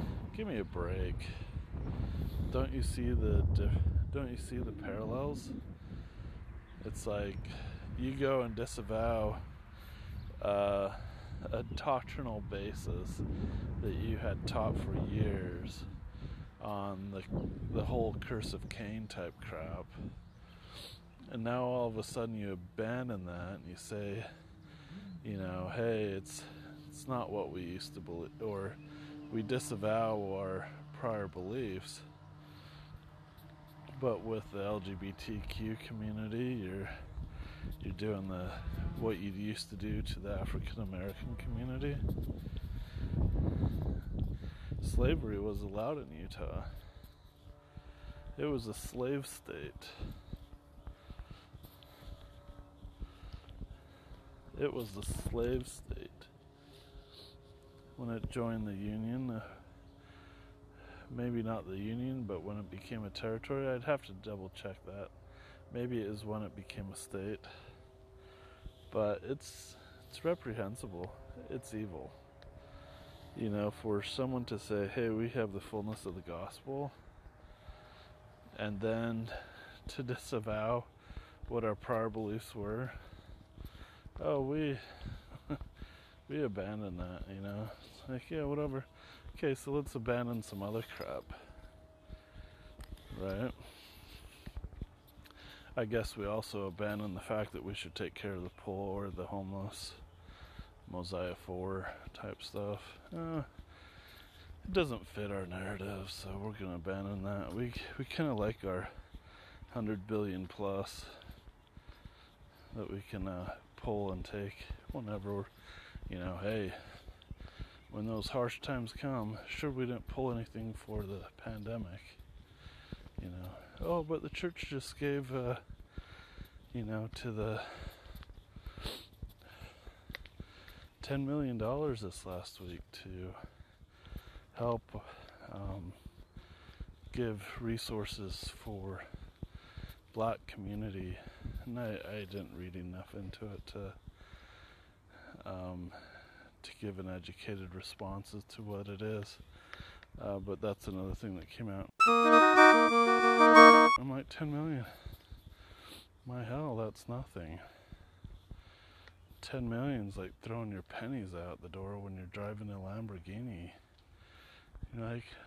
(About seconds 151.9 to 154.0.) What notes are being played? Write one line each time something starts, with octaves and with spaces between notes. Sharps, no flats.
E6
A#3 D#6
D#4
D#6
F#4
D#4 D6
A#3
A#3
F#4
A#3
D#4
A#3 C#6
D#4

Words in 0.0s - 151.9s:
give me a break. Don't you see the don't you see the parallels? It's like you go and disavow uh, a doctrinal basis that you had taught for years on the the whole curse of Cain type crap. And now all of a sudden you abandon that and you say, you know, hey, it's it's not what we used to believe or we disavow our prior beliefs. But with the LGBTQ community, you're you're doing the what you used to do to the African American community slavery was allowed in Utah. It was a slave state. It was a slave state. When it joined the Union, uh, maybe not the Union, but when it became a territory, I'd have to double check that. Maybe it is when it became a state. But it's it's reprehensible. It's evil. You know, for someone to say, "Hey, we have the fullness of the gospel," and then to disavow what our prior beliefs were. Oh, we we abandon that, you know. It's like, yeah, whatever. Okay, so let's abandon some other crap. Right? I guess we also abandon the fact that we should take care of the poor, the homeless, Mosiah 4 type stuff. Uh, it doesn't fit our narrative, so we're to abandon that. We we kind of like our 100 billion plus that we can uh, pull and take whenever, you know, hey, when those harsh times come, sure we didn't pull anything for the pandemic you know, oh, but the church just gave, uh, you know, to the $10 million this last week to help um, give resources for black community. And I, I didn't read enough into it to, um, to give an educated response as to what it is. Uh, but that's another thing that came out.